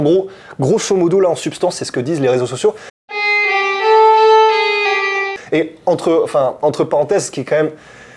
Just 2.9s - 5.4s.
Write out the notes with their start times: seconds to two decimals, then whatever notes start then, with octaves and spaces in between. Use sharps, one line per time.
3.10 G#4
3.45 G4
3.81 A4
4.15 A4
4.51 G#4
4.85 G4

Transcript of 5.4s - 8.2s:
Et entre, parenthèses, ce qui est quand même